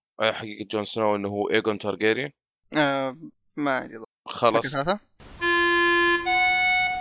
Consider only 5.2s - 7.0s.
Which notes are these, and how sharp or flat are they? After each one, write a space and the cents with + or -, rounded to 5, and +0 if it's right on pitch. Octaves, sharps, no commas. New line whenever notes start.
F4 -20
F#5 -10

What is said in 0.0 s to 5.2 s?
آه، حقيقة جون سنو إنه هو ايجون تارجيريان. آه ما عندي خلاص.